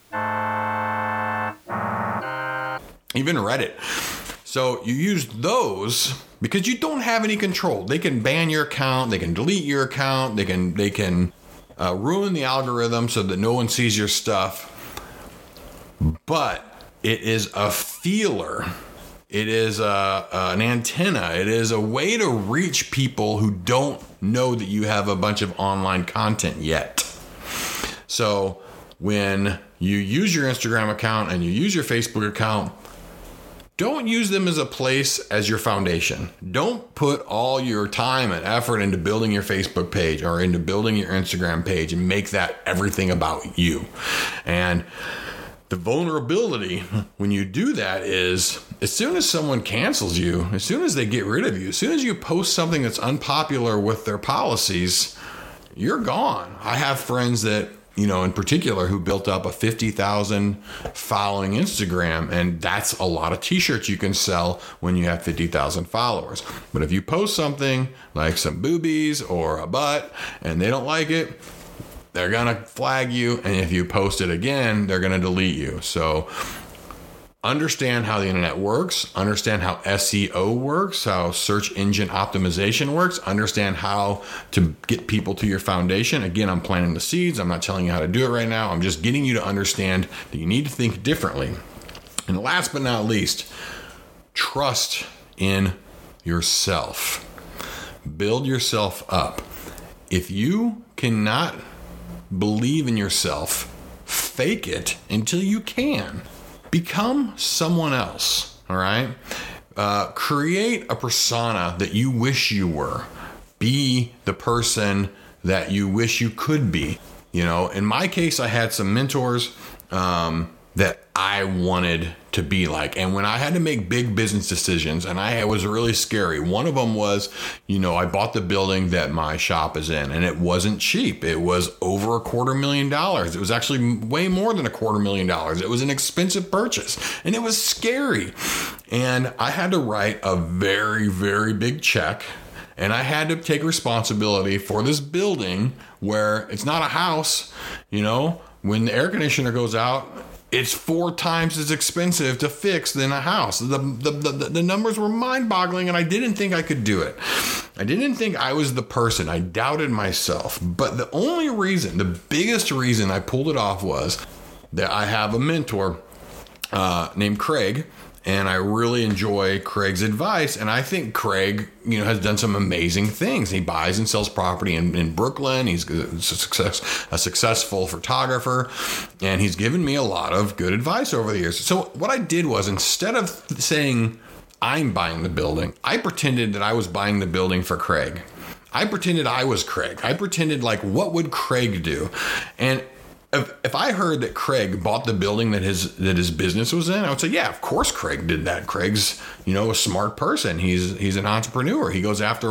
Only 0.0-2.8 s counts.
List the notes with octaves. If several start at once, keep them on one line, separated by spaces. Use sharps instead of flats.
G#2 A3 C5 F#5 A5
G2 A#2 F#3 G#3 A3
C3 D#4 C5 G5 F6 F#6